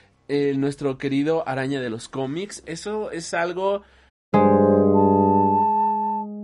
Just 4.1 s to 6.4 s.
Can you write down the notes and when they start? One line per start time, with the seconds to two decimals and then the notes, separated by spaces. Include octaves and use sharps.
4.34 G2 G#3 C5
4.94 A5